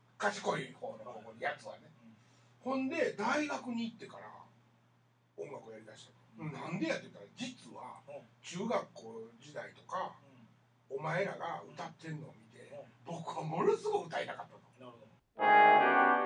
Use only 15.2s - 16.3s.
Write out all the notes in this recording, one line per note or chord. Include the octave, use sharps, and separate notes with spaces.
G#1 D2 G#2 D#3 A3 G#4
G3 B3 C#4 D4 F#4 G4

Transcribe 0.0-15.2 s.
賢い方の高校にやつはね。ほんで大学に行ってから音楽をやりだしたと、うん。なんでやって言ったら実はうん。中学校時代とかお前らが歌ってんのを見てう僕はものすごく歌いたかったと。